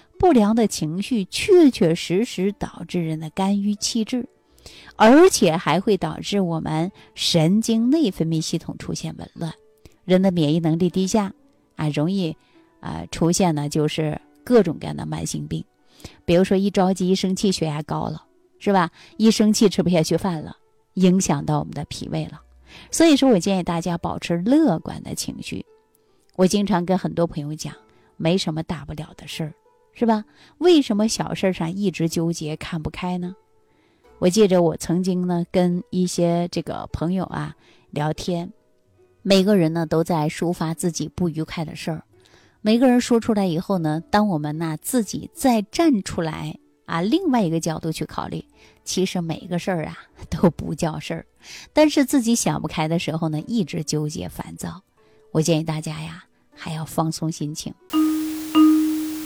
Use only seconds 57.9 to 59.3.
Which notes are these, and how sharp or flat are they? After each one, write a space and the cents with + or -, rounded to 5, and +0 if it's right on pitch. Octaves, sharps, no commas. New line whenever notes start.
D#4 +5
D#4 +0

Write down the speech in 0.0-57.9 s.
不良的情绪确确实实导致人的肝郁气滞，而且还会导致我们神经内分泌系统出现紊乱，人的免疫能力低下啊，容易。啊，出现呢就是各种各样的慢性病，比如说一着急、一生气，血压高了，是吧？一生气吃不下去饭了，影响到我们的脾胃了。所以说我建议大家保持乐观的情绪。我经常跟很多朋友讲，没什么大不了的事儿，是吧？为什么小事上一直纠结、看不开呢？我记着我曾经呢跟一些这个朋友啊聊天，每个人呢都在抒发自己不愉快的事儿。每个人说出来以后呢，当我们呢自己再站出来啊，另外一个角度去考虑，其实每个事儿啊都不叫事儿，但是自己想不开的时候呢，一直纠结烦躁。我建议大家呀，还要放松心情